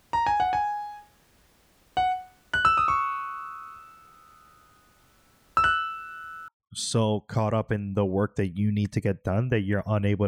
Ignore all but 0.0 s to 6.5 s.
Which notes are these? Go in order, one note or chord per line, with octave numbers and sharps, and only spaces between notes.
A#5
G#5
F#5
G#5
F#5
F#6
E6
D#6
C#6
E6
F#6